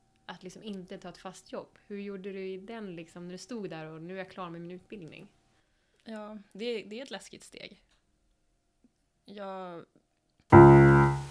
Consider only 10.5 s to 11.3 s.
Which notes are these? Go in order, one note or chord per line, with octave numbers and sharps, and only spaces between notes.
C#2